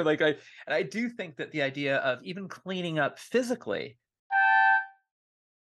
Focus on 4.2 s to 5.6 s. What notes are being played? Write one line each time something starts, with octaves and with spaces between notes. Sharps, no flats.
G5 A5